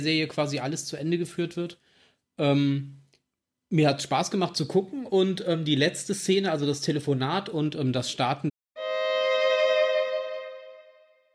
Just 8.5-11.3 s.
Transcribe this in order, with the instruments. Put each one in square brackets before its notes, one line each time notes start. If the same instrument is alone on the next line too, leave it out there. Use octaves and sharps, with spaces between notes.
[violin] C5 D#5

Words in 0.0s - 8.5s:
Serie quasi alles zu Ende geführt wird. Ähm, mir hat Spaß gemacht zu gucken und ähm, die letzte Szene, also das Telefonat und ähm, das Starten